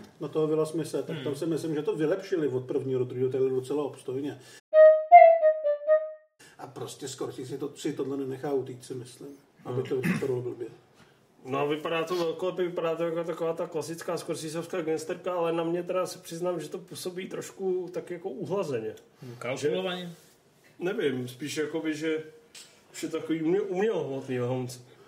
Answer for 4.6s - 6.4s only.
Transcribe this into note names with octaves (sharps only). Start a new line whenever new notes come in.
D#5
F5
E5
D#5
D5
D#5